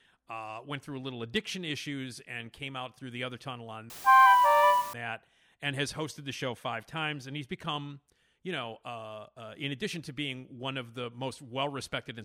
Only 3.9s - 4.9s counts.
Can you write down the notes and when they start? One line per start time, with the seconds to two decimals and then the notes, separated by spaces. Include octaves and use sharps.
4.07 G5 C6
4.26 B5
4.44 D5 A#5
4.63 B5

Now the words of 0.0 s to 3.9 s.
Uh, went through a little addiction issues and came out through the other tunnel on